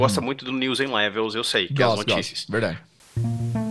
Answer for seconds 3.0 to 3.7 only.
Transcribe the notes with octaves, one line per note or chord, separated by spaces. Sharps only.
A#2
A#3
A#2
A3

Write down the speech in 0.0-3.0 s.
gosta muito do News and Levels, eu sei, que gosto, é as notícias. Gosto. Verdade.